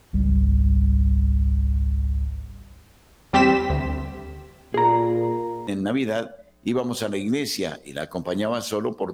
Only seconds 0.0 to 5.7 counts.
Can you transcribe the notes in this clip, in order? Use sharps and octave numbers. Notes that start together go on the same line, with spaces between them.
G#1 C#2 G3
E2 G3 C4 G4 B6 E7
D2
A#2 G#4 A#5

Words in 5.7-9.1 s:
en Navidad, íbamos a la iglesia y la acompañaba solo por